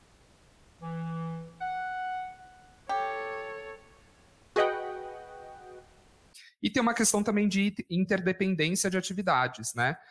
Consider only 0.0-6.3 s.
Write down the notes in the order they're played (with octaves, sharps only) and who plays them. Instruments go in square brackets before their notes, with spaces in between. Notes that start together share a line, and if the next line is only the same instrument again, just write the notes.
[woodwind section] E3
F#5
[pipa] G4 [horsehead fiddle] A4 C#5
[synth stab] F#4 G#4 B4 D#5 F#5 G5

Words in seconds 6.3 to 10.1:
E tem uma questão também de interdependência de atividades, né?